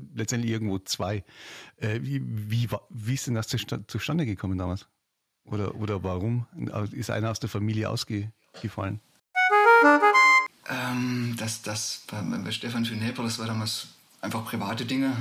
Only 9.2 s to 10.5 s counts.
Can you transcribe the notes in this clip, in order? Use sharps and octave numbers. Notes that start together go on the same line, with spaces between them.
F#5
G#4
A#4
D4
G#4
C6